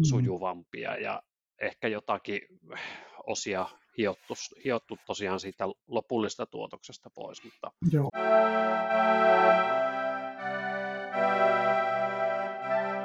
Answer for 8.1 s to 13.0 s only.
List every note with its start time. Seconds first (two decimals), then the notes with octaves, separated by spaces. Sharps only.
8.14 A2 F#3 A3 E5 G5
8.89 A2 F#3 A3 E5 G5
9.63 C3 G3
10.38 C3 G3 D5 F#5
11.12 B2 G3 E5 G5
11.86 B2 G3
12.61 C3 G3 E5 G5
12.71 A5
12.80 E5 G5